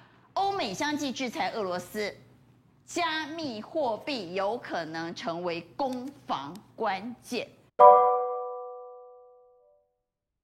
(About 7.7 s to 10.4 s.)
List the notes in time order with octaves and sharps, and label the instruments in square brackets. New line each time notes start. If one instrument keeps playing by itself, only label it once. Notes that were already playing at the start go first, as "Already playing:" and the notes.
[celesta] B4 D5 F#5 B5 D6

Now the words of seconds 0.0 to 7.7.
欧美相继制裁俄罗斯。加密货币有可能成为攻防关键，